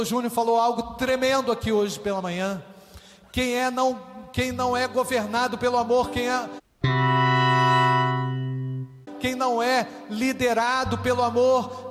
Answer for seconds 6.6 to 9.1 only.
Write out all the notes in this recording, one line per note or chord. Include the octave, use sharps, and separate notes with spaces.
C3 F#4 E5 B5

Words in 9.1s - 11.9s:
quem não é liderado pelo amor,